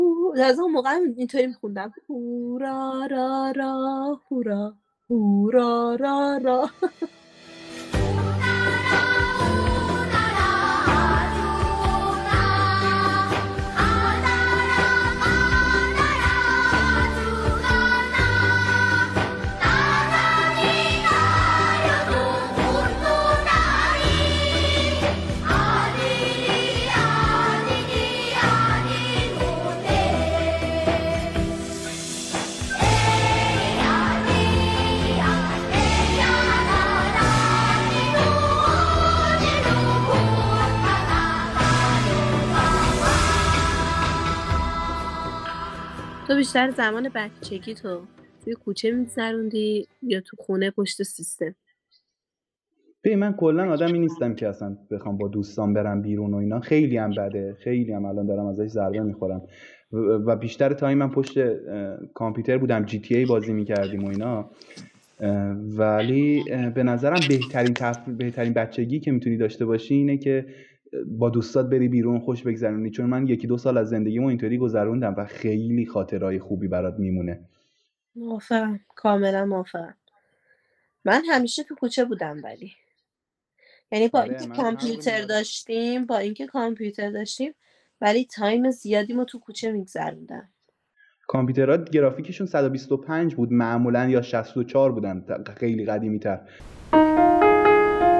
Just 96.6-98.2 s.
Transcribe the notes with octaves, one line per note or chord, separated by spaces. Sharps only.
D#4
F4
G#4
G#4
F4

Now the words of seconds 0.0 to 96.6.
از اون موقع اینطوری میخوندم. هورا را را هورا هورا را را. بیشتر زمان بچگی تو توی کوچه میگذروندی یا تو خونه پشت سیستم؟ ببین من کلا آدمی نیستم که اصلا بخوام با دوستان برم بیرون و اینا. خیلی هم بده خیلی هم الان دارم ازش ضربه می‌خورم. و- و بیشتر تایم من پشت کامپیوتر بودم جی تی ای بازی می‌کردیم و اینا. ولی به نظرم بهترین تف... بهترین بچگی که می‌تونی داشته باشی اینه که با دوستات بری بیرون خوش بگذرونی. چون من یکی دو سال از زندگیمو اینطوری گذروندم و خیلی خاطرهای خوبی برات میمونه. موافقم. کاملا موافقم. من همیشه تو کوچه بودم ولی. یعنی با آره اینکه کامپیوتر داشتیم با اینکه کامپیوتر داشتیم ولی تایم زیادی ما تو کوچه میگذروندم. کامپیوترها گرافیکشون 125 بود معمولا یا 64 بودن خیلی قدیمی تر